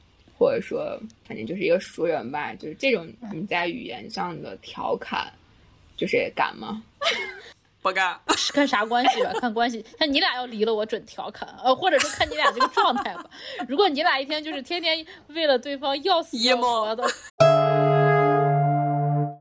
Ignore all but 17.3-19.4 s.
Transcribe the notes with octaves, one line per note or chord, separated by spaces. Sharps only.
D3 G#4 E5 F5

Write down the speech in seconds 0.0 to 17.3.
或者说反正就是一个熟人吧，就是这种你在语言上的调侃，就是敢吗？不敢，看啥关系吧，看关系。看你俩要离了，我准调侃，呃，或者说看你俩这个状态吧。如果你俩一天就是天天为了对方要死要活的，